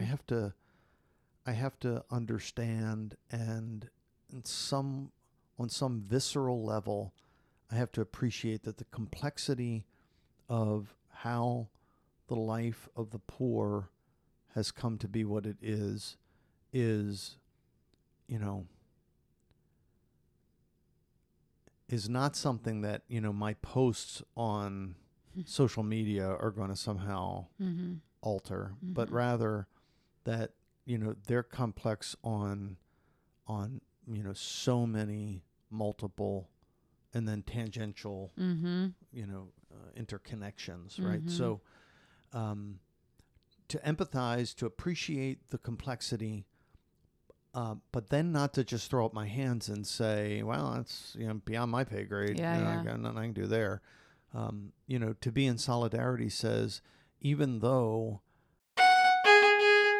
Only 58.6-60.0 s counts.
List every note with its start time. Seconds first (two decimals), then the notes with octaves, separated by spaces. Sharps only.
58.77 F#5
59.24 G#4
59.59 G#4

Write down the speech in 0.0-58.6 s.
have to i have to understand and some on some visceral level i have to appreciate that the complexity of how the life of the poor has come to be what it is is you know is not something that you know my posts on social media are going to somehow Mm-hmm. alter, but Mhm. rather that you know they're complex on on you know so many multiple and then tangential Mm-hmm. you know uh, interconnections, right? Mhm. So um, to empathize, to appreciate the complexity. Uh, but then not to just throw up my hands and say, "Well, that's you know beyond my pay grade. Yeah, you know, yeah. I got nothing I can do there." Um, you know, to be in solidarity says, even though